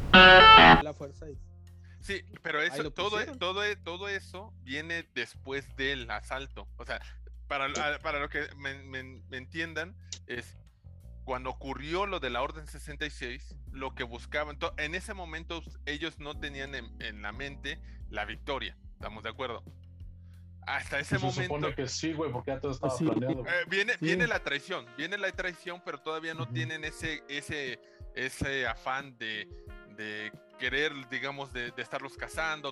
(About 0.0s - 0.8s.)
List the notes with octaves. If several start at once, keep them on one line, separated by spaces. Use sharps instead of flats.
F#3
A4
E2